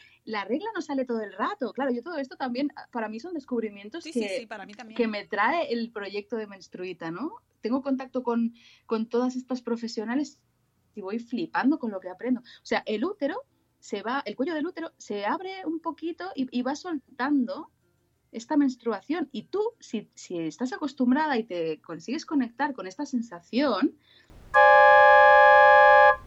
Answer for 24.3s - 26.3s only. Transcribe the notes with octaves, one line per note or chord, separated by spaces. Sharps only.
C5 D5 G#5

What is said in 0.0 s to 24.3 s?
la regla no sale todo el rato. Claro, yo todo esto también, para mí son descubrimientos que, para mí también. que me trae el proyecto de Menstruita, ¿no? Tengo contacto con, con todas estas profesionales y voy flipando con lo que aprendo. O sea, el útero se va, el cuello del útero se abre un poquito y, va soltando esta menstruación. Y tú, si, si estás acostumbrada y te consigues conectar con esta sensación,